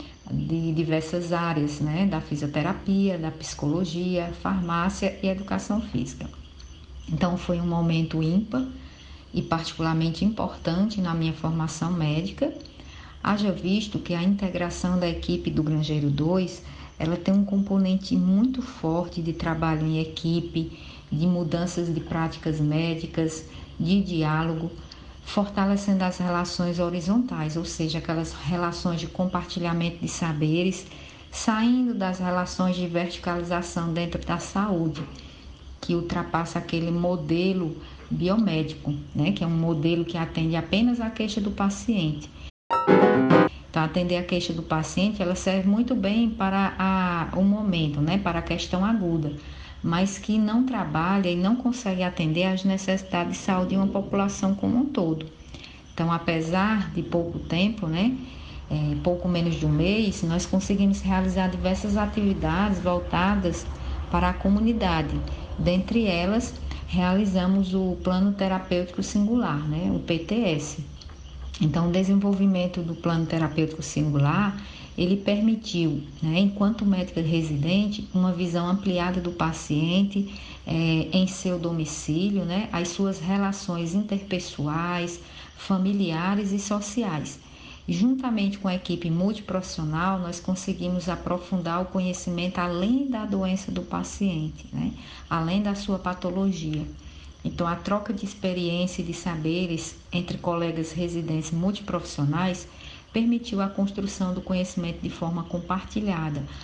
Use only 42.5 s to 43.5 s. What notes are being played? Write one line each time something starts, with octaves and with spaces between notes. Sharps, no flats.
A#5 E6
E3 F#3 G3 B3 C#4 A4
G#3 B3 F#4
C3
F3 F#3 C#4 D#4 G4 B4